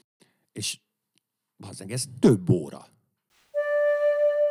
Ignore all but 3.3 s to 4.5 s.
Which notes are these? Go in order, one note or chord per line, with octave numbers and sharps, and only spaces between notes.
D5